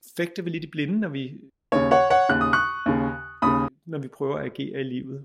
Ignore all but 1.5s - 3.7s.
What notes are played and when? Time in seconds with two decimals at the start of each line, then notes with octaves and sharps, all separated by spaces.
1.72 D#2 C#3 C#5
1.91 C#5 F#5
2.10 C#5 F#5
2.29 D#2 C#3 F#6
2.41 D#6
2.53 C#6 F#6
2.86 D#2 C#3
3.42 D#2 C#3 B5 D#6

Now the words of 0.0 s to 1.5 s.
fægter vi lidt i blinde, når vi,